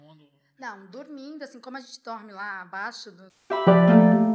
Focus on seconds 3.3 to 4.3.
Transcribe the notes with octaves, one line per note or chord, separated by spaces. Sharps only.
G4 E5 B5
F3 G4 B4 D5
A3 A#3 A4